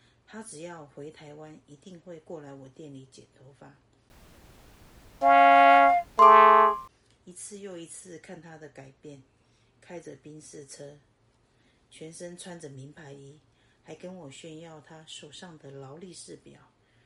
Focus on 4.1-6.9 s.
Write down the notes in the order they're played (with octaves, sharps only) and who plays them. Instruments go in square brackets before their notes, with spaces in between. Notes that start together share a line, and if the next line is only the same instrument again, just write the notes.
[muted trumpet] C#4 [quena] F5
[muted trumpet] A3 [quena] G#4 [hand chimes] C6 D6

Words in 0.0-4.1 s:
他只要回台湾，一定会过来我店里剪头发。